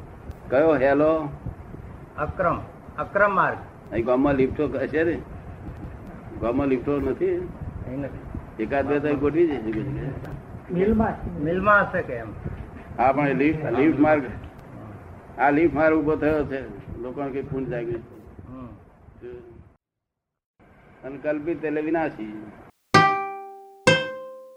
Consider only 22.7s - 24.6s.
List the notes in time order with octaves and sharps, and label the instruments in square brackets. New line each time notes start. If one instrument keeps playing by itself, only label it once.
[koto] G4
C5